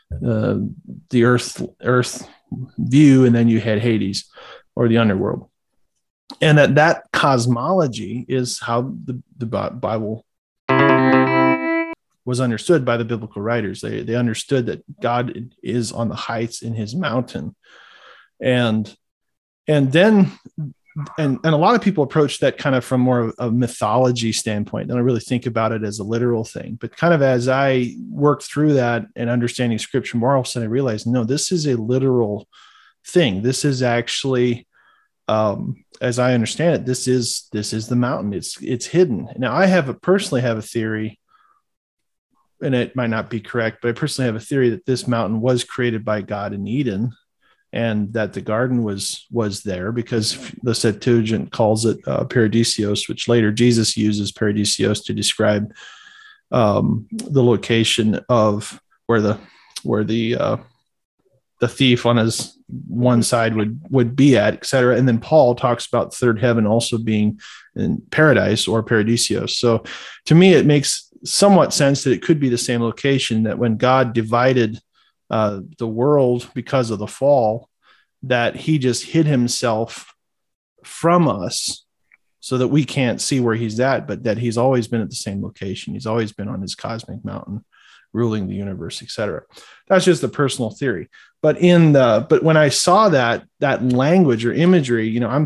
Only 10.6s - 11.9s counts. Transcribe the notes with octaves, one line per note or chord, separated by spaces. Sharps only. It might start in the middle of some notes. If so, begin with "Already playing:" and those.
C3 E4
C#3
C3
C4
C3
E4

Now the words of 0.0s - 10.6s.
uh, the Earth Earth view, and then you had Hades or the underworld. And that that cosmology is how the, the Bible